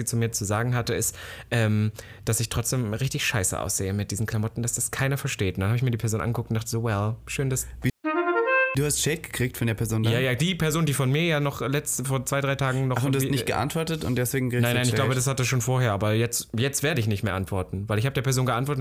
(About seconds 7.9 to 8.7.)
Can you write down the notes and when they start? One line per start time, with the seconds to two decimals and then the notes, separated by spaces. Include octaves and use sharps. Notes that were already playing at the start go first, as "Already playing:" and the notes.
8.04 D#4
8.15 F4
8.25 F4
8.34 A#4
8.45 C5